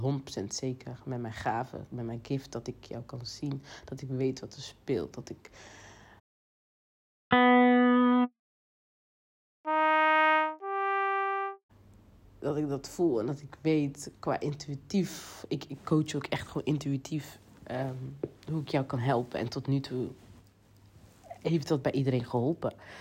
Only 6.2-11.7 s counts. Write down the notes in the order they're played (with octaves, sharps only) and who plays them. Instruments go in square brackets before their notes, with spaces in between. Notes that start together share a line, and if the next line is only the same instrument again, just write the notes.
[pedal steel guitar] B3
[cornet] D#4
G4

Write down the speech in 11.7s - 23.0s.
dat, ik dat voel en dat ik weet qua intuïtief, ik, ik coach ook echt gewoon intuïtief um, hoe ik jou kan helpen. En tot nu toe heeft dat bij iedereen geholpen.